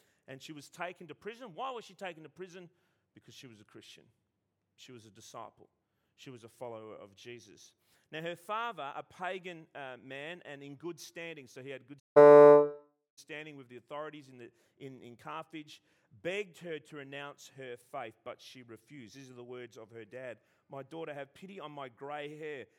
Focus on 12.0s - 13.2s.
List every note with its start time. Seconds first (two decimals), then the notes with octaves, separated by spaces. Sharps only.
12.16 D3